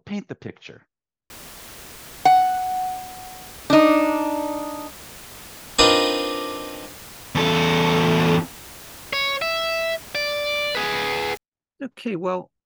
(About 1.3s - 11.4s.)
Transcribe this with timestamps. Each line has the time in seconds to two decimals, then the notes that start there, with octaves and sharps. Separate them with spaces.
2.25 F#5
3.70 D4 D#4
5.79 C4 D4 D#4 F4 A#4 B4
7.35 E2 A4
9.13 C#5
9.42 E5
10.15 D5
10.75 G#4 B4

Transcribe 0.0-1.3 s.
paint the picture.